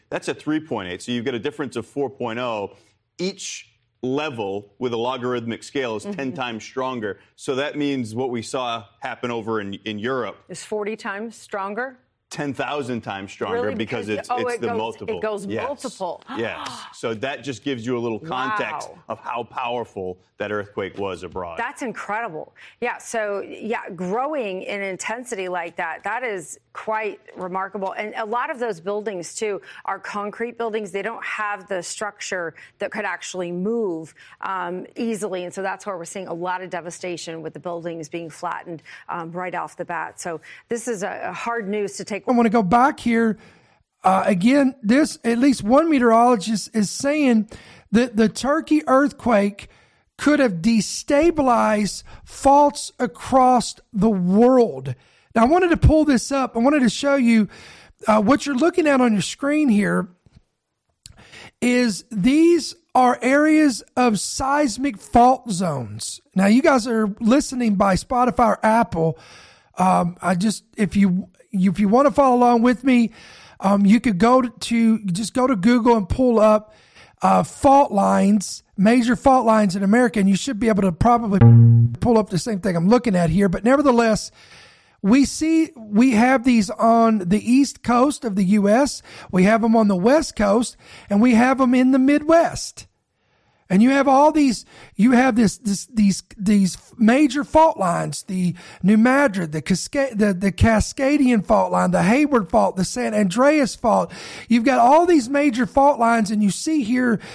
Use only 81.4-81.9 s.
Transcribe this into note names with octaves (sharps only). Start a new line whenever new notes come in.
A#2